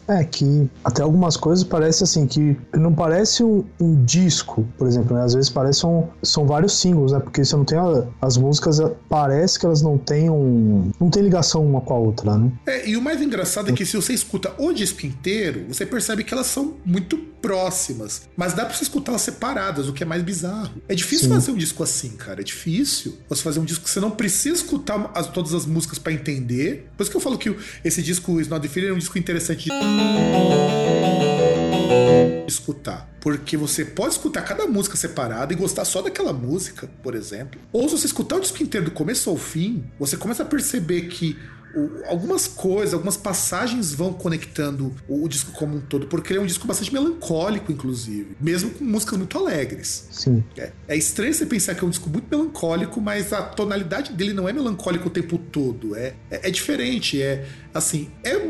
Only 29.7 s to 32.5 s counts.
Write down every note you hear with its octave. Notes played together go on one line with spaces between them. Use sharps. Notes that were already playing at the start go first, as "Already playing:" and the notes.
Already playing: C#4
G#3
A3
E2
F#3
D3
A3
E2
F#3
D3
E2
E2
F#3
B2
E2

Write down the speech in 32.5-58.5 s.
escutar. Porque você pode escutar cada música separada e gostar só daquela música, por exemplo. Ou se você escutar o disco inteiro do começo ao fim, você começa a perceber que o, algumas coisas, algumas passagens vão conectando o, o, disco como um todo, porque ele é um disco bastante melancólico, inclusive, mesmo com músicas muito alegres. Sim. É, é estranho você pensar que é um disco muito melancólico, mas a tonalidade dele não é melancólico o tempo todo. É, é, é diferente, é assim, é,